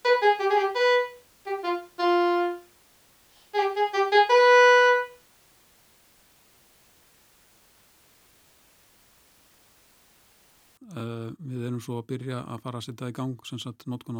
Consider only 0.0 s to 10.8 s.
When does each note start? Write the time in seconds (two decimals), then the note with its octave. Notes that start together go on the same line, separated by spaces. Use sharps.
0.05 B4
0.22 G#4
0.40 G4
0.50 G#4
0.57 G4
0.75 B4
1.46 G4
1.64 F4
1.99 F4
3.54 G#4
3.59 G4
3.76 G#4
3.94 G4
4.12 G#4
4.30 B4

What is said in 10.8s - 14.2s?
uh, við erum svo að byrja að fara að setja í gang sem sagt notkun